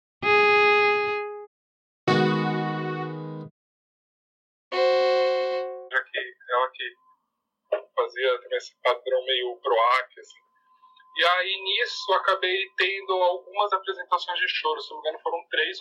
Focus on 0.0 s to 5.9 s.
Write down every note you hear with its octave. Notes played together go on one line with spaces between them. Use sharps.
G#4
D#3 G#3 B3 F#4
F#4 C5